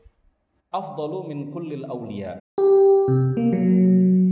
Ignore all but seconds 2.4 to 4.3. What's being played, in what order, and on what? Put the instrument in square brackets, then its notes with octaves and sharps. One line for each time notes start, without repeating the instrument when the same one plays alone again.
[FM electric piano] G4
C3
A#3
F#3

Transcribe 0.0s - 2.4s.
afdalu min kullil awliya.